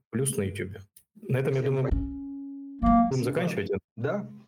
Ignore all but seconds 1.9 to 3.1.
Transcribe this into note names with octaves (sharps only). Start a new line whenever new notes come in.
C#4
F#3 G#3 A#3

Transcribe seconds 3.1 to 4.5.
будем заканчивать. Да,